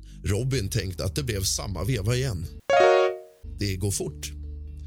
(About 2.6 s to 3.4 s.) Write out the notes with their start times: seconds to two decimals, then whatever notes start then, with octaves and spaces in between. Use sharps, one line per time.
2.70 C#5
2.73 F5
2.77 D#5
2.80 F#4
2.84 A#4